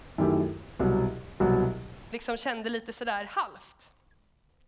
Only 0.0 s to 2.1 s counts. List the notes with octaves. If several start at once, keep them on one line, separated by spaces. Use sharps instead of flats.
F#2 D#3 A3 E4 G4
C2 B2 F#3
C2 B2 F#3